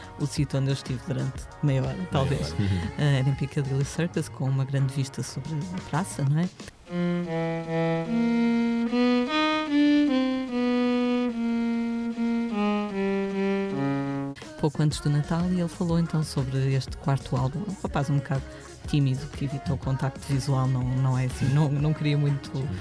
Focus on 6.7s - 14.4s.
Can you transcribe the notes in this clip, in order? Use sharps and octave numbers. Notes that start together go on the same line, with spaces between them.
F3
E3
E3
A#3
B3
D#4
D4
C4
B3
A#3
A#3
G#3
G3
G3
C#3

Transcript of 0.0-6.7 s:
o sítio onde eu estive durante meia hora, talvez. Meia hora. Uh, era em Piccadilly Circus, com uma grande vista sobre a praça, não é?